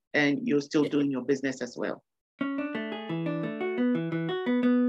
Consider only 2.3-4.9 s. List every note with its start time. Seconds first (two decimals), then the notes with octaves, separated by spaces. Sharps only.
2.41 C#4
2.58 D4
2.75 A3
2.92 G#4
3.09 E3
3.26 D4
3.43 A3
3.61 F#4
3.78 B3
3.95 E3
4.12 E3
4.29 F#4
4.46 B3
4.63 B3